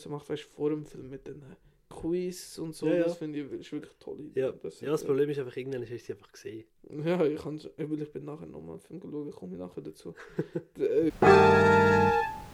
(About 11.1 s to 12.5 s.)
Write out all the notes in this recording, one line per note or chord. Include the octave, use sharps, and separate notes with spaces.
G2 D#3 A3 F#4 G4 A#4 G#5 A5